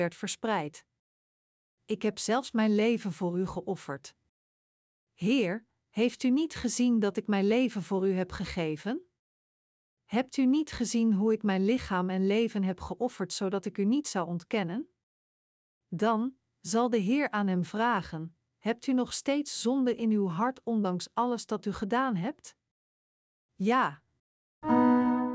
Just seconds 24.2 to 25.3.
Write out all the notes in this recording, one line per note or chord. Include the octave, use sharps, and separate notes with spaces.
B3 D#4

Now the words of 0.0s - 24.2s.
werd verspreid. Ik heb zelfs mijn leven voor u geofferd. Heer, heeft u niet gezien dat ik mijn leven voor u heb gegeven? Hebt u niet gezien hoe ik mijn lichaam en leven heb geofferd zodat ik u niet zou ontkennen? Dan zal de Heer aan hem vragen: Hebt u nog steeds zonde in uw hart ondanks alles dat u gedaan hebt? Ja,